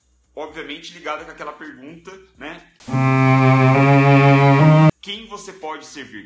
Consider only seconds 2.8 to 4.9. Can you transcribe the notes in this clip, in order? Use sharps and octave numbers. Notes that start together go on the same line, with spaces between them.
C3
C#3
D#3